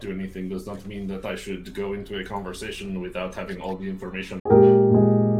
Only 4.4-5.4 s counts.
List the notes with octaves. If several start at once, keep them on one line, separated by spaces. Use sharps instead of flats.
G#4
A#2 G#3 G4 A#4
A#2 G#3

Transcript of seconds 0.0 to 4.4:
to anything does not mean that I should go into a conversation without having all the information